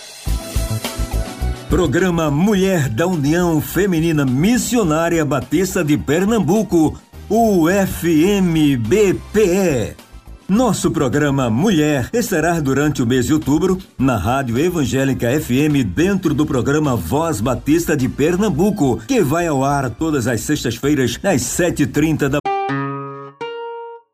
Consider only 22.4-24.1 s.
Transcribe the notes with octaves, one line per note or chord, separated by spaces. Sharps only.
G4
C#3
A#4